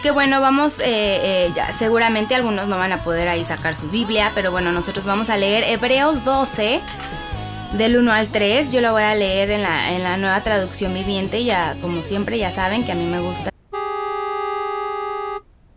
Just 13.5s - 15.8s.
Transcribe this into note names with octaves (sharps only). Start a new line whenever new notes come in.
G4 G#4